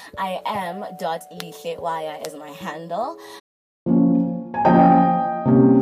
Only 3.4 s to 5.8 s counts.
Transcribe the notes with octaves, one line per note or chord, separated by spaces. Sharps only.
F3 A#3 C#4
G#5
F3 A#3 C#4 D#5 G5
C3 G3 A#3 C#4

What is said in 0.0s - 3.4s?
I am dot is my handle.